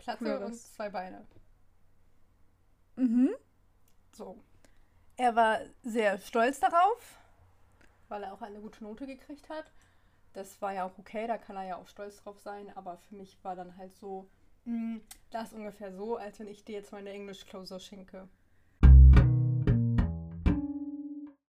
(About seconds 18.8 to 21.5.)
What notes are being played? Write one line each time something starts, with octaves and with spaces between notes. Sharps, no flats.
C2
B2 D#3
A#2
E2
C#4 D4